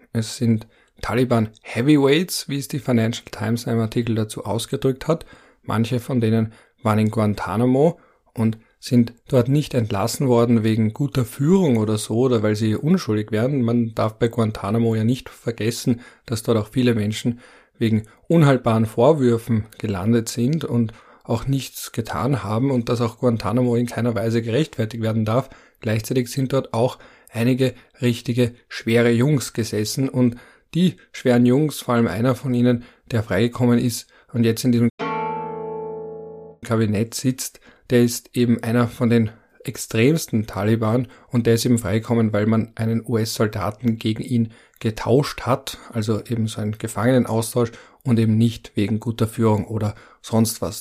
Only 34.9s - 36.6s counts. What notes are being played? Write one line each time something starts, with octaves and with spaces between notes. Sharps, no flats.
E2 A3 A#3 C#4 A4